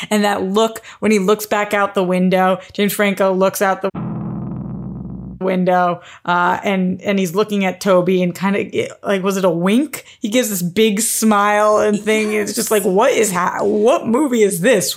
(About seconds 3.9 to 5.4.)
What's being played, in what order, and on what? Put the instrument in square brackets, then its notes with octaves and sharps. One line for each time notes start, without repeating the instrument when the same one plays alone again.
[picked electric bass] B1 C3 E3 G#3